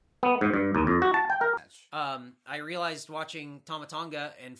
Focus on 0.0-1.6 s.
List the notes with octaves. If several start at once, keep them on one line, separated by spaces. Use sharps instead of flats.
B3
G#2
G2
D#2
F2
F#4
A5
G5
A#4